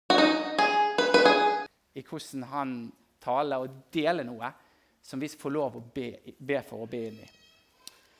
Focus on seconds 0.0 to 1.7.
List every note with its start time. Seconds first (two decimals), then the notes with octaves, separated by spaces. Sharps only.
0.10 F#4
0.18 D#4
0.58 G#4
0.98 B4
1.14 B4
1.25 G#4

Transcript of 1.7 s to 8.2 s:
i hvordan han taler og deler noe som vi får lov å be, be for å be inn i.